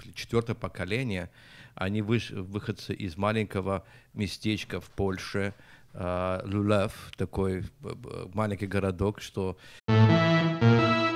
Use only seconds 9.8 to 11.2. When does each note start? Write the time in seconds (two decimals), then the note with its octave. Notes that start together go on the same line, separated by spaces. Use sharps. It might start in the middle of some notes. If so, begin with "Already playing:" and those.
9.88 A2
10.09 E3
10.61 A#2
10.79 E4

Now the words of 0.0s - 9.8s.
четвертое поколение, они выш, выходцы из маленького местечка в Польше, а, Люлев, такой маленький городок, что